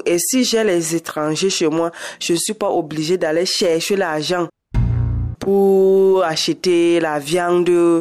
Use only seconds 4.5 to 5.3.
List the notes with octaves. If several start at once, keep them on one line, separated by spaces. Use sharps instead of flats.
A#1 F2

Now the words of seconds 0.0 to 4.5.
Et si j'ai les étrangers chez moi, je ne suis pas obligée d'aller chercher l'argent